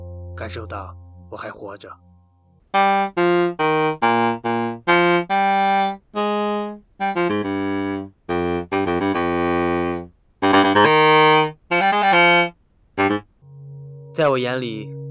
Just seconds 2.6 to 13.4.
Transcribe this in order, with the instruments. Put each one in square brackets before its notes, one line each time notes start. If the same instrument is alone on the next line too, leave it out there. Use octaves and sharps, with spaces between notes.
[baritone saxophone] G3
F3
D#3
A#2
A#2
F3
G3
G#3
G3
F3
G#2
G2
F2
G2
F2
G2
F2
G2
G2
G2
G#2
D#3
F3
G3
G#3
G3
F3
G2
G#2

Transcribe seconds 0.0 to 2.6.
感受到我还活着。